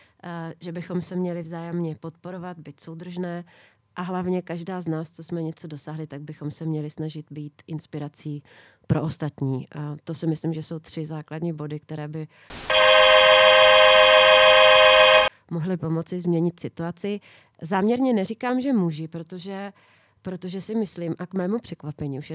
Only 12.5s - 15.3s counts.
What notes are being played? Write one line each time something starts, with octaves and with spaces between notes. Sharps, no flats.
C5 D#5 G#5 A#5 C6 C#6